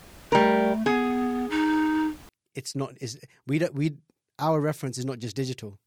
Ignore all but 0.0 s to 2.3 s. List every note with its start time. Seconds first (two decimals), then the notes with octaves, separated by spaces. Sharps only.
0.32 G3 A3 A#4
0.86 B3 G#4
1.50 D#4